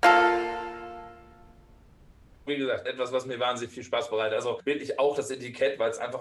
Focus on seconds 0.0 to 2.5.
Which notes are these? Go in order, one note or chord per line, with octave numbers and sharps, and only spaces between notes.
A#3 F4 A4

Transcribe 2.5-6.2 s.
wie gesagt, etwas, was mir wahnsinnig viel Spaß bereitet. Also wirklich auch das Etikett, weil es einfach